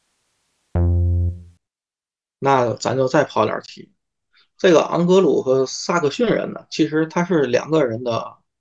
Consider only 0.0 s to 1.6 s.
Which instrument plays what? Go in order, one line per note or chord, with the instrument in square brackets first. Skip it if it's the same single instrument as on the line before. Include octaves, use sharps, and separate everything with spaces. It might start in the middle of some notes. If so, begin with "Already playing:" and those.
[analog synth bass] F2